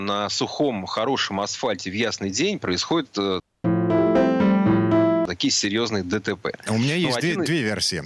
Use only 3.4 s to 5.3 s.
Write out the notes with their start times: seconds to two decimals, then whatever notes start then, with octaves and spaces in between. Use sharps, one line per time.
3.64 A2 F3 F4
3.90 E4 A4
3.98 G4
4.06 A3 A4
4.15 G3 C4 G4
4.40 G3 A3
4.66 A2 F3
4.91 E4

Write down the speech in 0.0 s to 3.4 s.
на сухом, хорошем асфальте в ясный день происходят э,